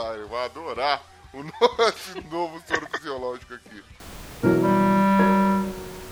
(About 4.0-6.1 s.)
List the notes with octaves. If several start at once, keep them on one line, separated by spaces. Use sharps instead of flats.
B2 E3 F#3 A#4
G3
F#3 A#4 G#6